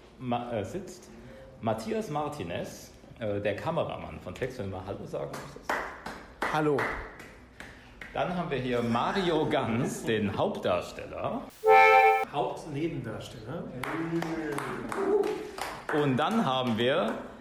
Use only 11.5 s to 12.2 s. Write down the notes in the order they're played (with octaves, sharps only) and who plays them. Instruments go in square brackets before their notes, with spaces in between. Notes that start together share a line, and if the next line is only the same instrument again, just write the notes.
[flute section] A4 C5 G5